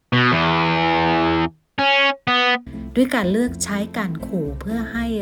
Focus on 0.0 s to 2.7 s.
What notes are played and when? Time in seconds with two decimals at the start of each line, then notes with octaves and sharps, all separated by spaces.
0.13 B2
0.32 E2
1.79 C#4
2.28 B3